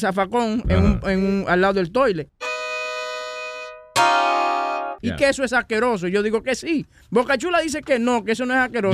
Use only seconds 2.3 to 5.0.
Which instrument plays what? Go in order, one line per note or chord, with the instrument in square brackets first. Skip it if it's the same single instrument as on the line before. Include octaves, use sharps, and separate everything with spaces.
[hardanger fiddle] B4 D#5
[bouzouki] C#4 D#4 F4 [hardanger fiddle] G4 D#5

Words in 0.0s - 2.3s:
zafacón en un- en un- al lado del toile.